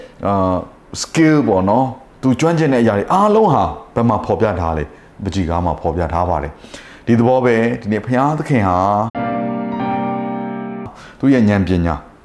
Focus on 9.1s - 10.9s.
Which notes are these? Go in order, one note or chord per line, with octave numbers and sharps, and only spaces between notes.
C3 G3 A#3 D4 F5
A#5
C3 G3 A#3 D4 G5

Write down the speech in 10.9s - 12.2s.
သူ့ရဲ့ဉာဏ်ပညာ